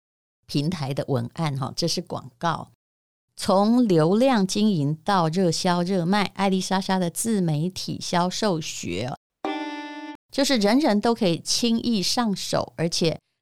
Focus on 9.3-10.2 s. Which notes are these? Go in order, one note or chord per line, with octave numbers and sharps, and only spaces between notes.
D4 D#4 G4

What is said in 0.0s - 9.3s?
平台的文案哈，这是广告。从流量经营到热销热卖，艾丽莎莎的自媒体销售学，